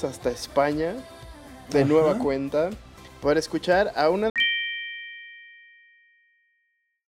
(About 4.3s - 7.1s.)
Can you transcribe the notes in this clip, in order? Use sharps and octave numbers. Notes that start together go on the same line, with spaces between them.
A#6 D7 G7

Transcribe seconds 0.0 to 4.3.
hasta España de Ajá. nueva cuenta para escuchar a una